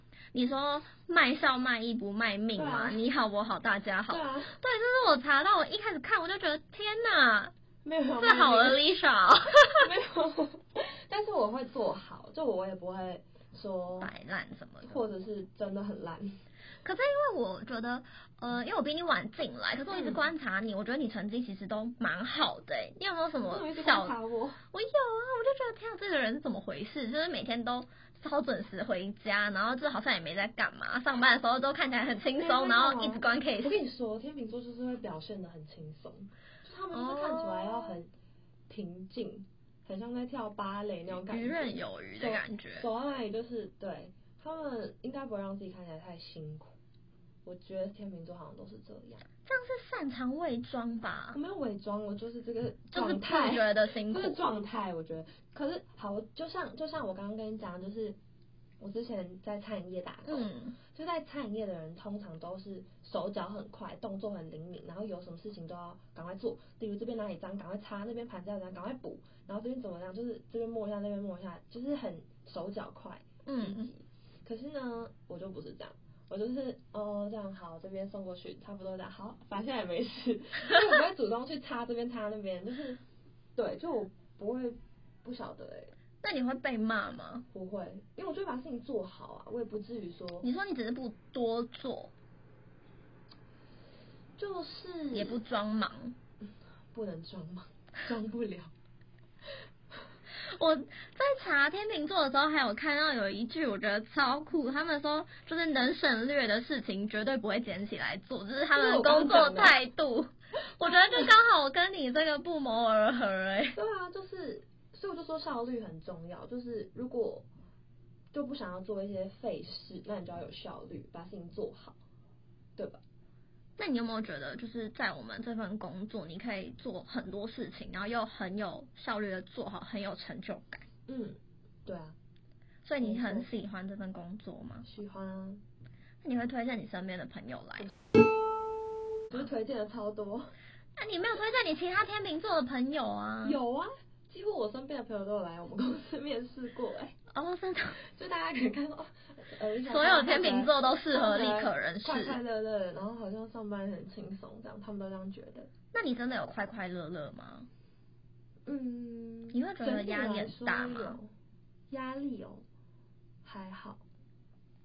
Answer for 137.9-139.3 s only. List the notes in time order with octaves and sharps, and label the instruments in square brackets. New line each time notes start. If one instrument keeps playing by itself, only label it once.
[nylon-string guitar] A4